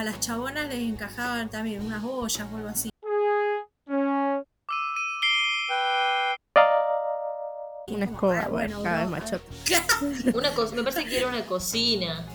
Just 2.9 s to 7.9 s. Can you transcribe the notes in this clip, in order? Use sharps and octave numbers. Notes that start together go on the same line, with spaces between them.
G#4
C#4
D6 E6 D#7
D#7
C7 D7 G7
B4 G5
D5 D#5 F5 A#5